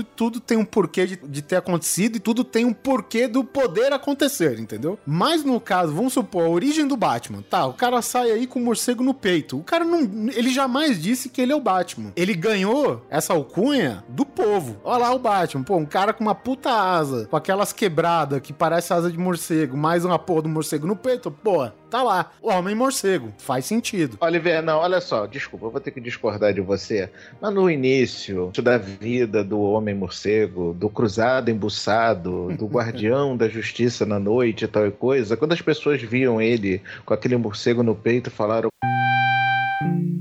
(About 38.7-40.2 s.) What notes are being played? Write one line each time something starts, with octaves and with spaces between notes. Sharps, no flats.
B2 G5
D3 F3